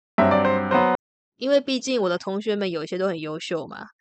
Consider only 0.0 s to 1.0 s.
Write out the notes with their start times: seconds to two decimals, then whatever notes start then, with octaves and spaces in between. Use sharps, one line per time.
0.18 G2 F#3 C4 E5
0.31 D5
0.45 C5
0.71 F#3 B3 C5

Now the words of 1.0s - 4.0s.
因为毕竟我的同学们有一些都很优秀嘛，